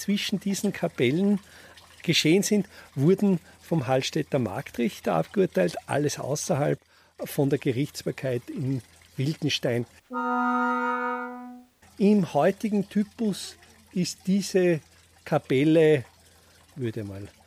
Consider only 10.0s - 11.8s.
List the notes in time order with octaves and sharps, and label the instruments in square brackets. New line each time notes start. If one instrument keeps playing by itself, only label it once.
[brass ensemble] B3 [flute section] A#5 D#6 F6